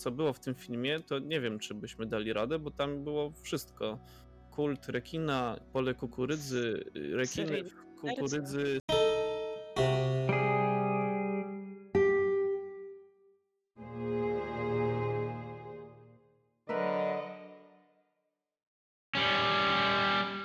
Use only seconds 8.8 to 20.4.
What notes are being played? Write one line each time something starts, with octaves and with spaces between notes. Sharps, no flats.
D#4 A4
C3 F#4
G3 G#4
G4
D#2 A#2 G#4 C5
D3 F#3 A#4 B4 D#5 E5
G3 C#4